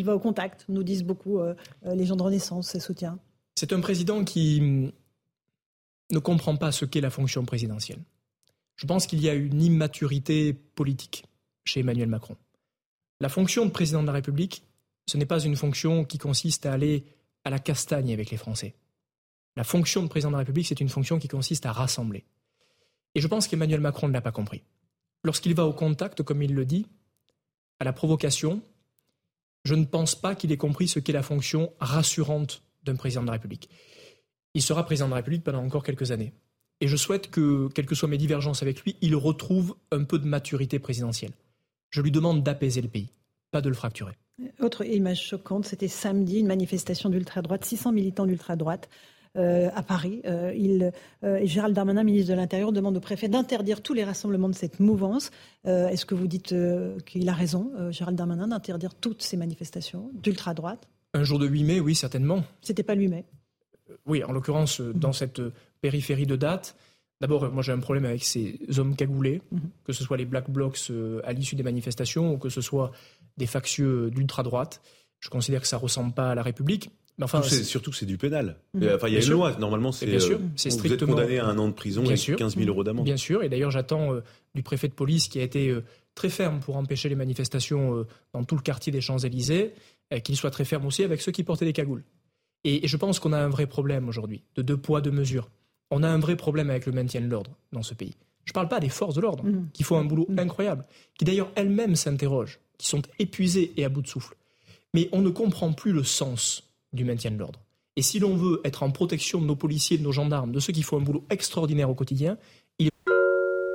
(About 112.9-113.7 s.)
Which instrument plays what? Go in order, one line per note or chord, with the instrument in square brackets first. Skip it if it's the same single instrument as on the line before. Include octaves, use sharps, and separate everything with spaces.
[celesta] F#4 A#4 C#5 F6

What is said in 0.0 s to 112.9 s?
va au contact, nous disent beaucoup les gens de Renaissance, ses soutiens. C'est un président qui ne comprend pas ce qu'est la fonction présidentielle. Je pense qu'il y a une immaturité politique chez Emmanuel Macron. La fonction de président de la République, ce n'est pas une fonction qui consiste à aller à la castagne avec les Français. La fonction de président de la République, c'est une fonction qui consiste à rassembler. Et je pense qu'Emmanuel Macron ne l'a pas compris. Lorsqu'il va au contact, comme il le dit, à la provocation, je ne pense pas qu'il ait compris ce qu'est la fonction rassurante d'un président de la République il sera président de la République pendant encore quelques années. Et je souhaite que, quelles que soient mes divergences avec lui, il retrouve un peu de maturité présidentielle. Je lui demande d'apaiser le pays, pas de le fracturer. Autre image choquante, c'était samedi, une manifestation d'ultra-droite, 600 militants d'ultra-droite. Euh, à Paris. Euh, il, euh, Gérald Darmanin, ministre de l'Intérieur, demande au préfet d'interdire tous les rassemblements de cette mouvance. Est-ce que vous dites qu'il a raison, Gérald Darmanin, d'interdire toutes ces manifestations d'ultra-droite? Un jour de 8 mai, oui, certainement. C'était pas le 8 mai oui, en l'occurrence, euh, dans cette euh, périphérie de date, D'abord, moi j'ai un problème avec ces hommes cagoulés, mhm. que ce soit les Black Blocs euh, à l'issue des manifestations ou que ce soit des factieux d'ultra-droite. Je considère que ça ressemble pas à la République. Mais enfin, surtout que c'est du pénal. Mhm. Enfin, il y a une loi. Normalement, c'est bien sûr, c'est strictement vous êtes condamné à un an de prison et 15 000 euros d'amende. Bien sûr. Et d'ailleurs, j'attends du préfet de police qui a été très ferme pour empêcher les manifestations dans tout le quartier des Champs Élysées, qu'il soit très ferme aussi avec ceux qui portaient des cagoules. Et je pense qu'on a un vrai problème aujourd'hui, de deux poids, deux mesures. On a un vrai problème avec le maintien de l'ordre dans ce pays. Je ne parle pas des forces de l'ordre, mmh. qui font un boulot mmh. incroyable, qui d'ailleurs elles-mêmes s'interrogent, qui sont épuisées et à bout de souffle. Mais on ne comprend plus le sens du maintien de l'ordre. Et si l'on veut être en protection de nos policiers, de nos gendarmes, de ceux qui font un boulot extraordinaire au quotidien, il